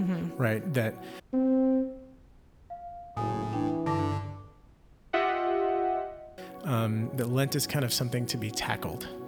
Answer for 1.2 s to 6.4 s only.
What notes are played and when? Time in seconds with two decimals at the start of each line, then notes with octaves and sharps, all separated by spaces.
1.33 C4
2.70 F5
3.17 F#1 A2 G#5 D#6
3.53 E3 D4 G5
3.86 G2 D3 A5 D6 A#6
5.13 F4 G4 D#5 E5 F#5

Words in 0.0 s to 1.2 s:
right? That